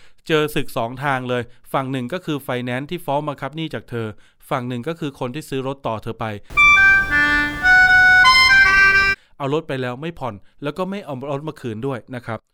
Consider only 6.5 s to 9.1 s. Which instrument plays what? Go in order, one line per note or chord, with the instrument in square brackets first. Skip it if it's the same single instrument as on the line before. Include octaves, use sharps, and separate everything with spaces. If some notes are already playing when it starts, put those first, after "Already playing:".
[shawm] D6
G5
D4
F#5
F#5
C6
G5
G4
G4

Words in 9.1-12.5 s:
เอารถไปแล้วไม่ผ่อน แล้วก็ไม่เอารถมาคืนด้วยนะครับ